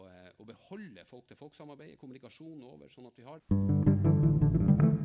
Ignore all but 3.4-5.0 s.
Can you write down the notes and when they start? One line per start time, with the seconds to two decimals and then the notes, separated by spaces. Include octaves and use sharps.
3.51 G2
3.69 D3
3.86 G2 D3 G3
4.04 D3 E3
4.23 A1 E3
4.41 A1 D3
4.54 E3
4.60 G2
4.68 D3 G3
4.78 D3 E3 A3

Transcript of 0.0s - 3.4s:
eh, å beholde folk-til-folk-samarbeidet, kommunikasjon over, sånn at vi har